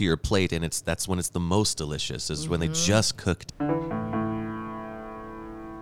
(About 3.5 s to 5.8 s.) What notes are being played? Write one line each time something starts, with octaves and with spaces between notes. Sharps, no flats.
D3
E3
A2
A2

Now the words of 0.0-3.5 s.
your plate, and it's that's when it's the most delicious, is when they just cooked